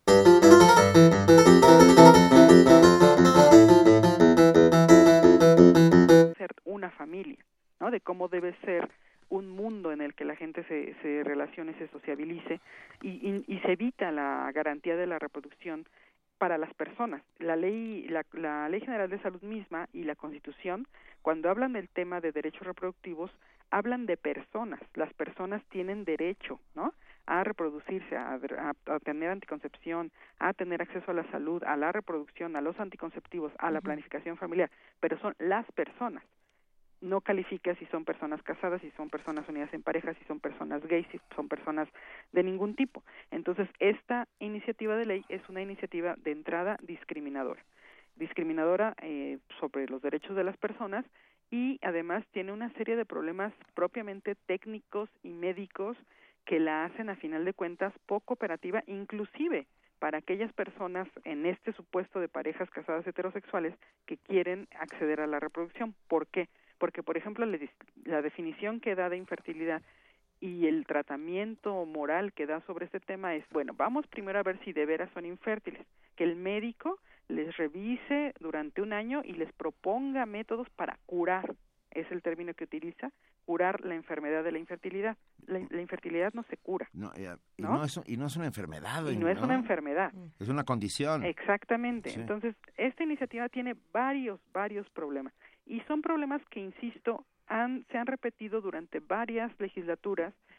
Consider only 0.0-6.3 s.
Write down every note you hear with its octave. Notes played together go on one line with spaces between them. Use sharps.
G2 G4
F3
G2 E4
F4
F3 A4
A#4
G2 A4
E3
G2
E3
A4
F2 G4
C3 A#4
E3
F2 A4
G4
C3 E3 A4
A#4
F2 A4
C3 E3
F2 G4
C3 E3
F2 F4
D3 F3
F2
C4
D3 F3 D4
A2 E4
F3
A2
F3
E2
E3
E2
E3
F2 E4
E3
F2
E3
F2
E3
F2
E3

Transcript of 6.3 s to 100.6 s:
ser una familia, ¿no? De cómo debe ser un mundo en el que la gente se, se relacione, se sociabilice y, y, y se evita la garantía de la reproducción para las personas. La ley, la, la ley general de salud misma y la Constitución, cuando hablan del tema de derechos reproductivos, hablan de personas. Las personas tienen derecho, ¿no? A reproducirse, a, a, a tener anticoncepción, a tener acceso a la salud, a la reproducción, a los anticonceptivos, a la planificación familiar, pero son las personas no califica si son personas casadas, si son personas unidas en pareja, si son personas gays, si son personas de ningún tipo. Entonces, esta iniciativa de ley es una iniciativa de entrada discriminadora. Discriminadora eh, sobre los derechos de las personas y además tiene una serie de problemas propiamente técnicos y médicos que la hacen a final de cuentas poco operativa, inclusive para aquellas personas en este supuesto de parejas casadas heterosexuales que quieren acceder a la reproducción. ¿Por qué? Porque, por ejemplo, la, definición que da de infertilidad y el tratamiento moral que da sobre este tema es, bueno, vamos primero a ver si de veras son infértiles, que el médico les revise durante un año y les proponga métodos para curar, es el término que utiliza, curar la enfermedad de la infertilidad. La, la infertilidad no se cura. No, eh, y, ¿No? no es, y no es una enfermedad. Y no es una enfermedad. Es una condición. Exactamente. Sí. Entonces, esta iniciativa tiene varios, varios problemas. Y son problemas que, insisto, han, se han repetido durante varias legislaturas